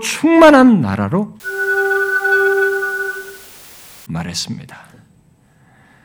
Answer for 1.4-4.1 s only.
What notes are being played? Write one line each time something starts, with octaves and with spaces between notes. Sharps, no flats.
G4 F#6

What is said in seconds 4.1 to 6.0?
말했습니다.